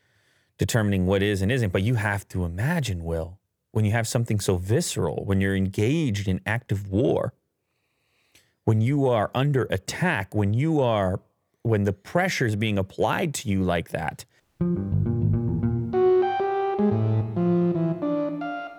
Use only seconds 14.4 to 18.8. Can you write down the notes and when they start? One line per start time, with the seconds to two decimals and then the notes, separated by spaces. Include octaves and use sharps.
14.61 F3
14.77 G2
14.92 G1
15.06 A#2
15.22 G#1
15.33 A#2
15.48 E2
15.63 A#2
15.93 F#4
16.22 G5
16.40 G4
16.79 G#3
16.91 A2
17.37 F3
17.75 E3
18.02 D4
18.41 F5